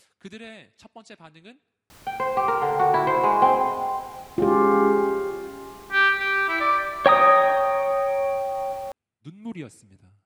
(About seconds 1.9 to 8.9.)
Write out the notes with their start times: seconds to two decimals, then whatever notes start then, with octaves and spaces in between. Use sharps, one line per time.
2.07 G5
2.20 C5
2.37 G4
2.48 A#4
2.62 D3
2.79 F#4
2.94 E4
3.07 C5
3.24 G#3
3.42 C4
4.38 G#3 C#4 F4 G4
5.92 G4
6.19 G4
6.49 E4
6.60 D5
7.06 C#5 G5 A#5 D#6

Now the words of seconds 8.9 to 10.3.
눈물이었습니다.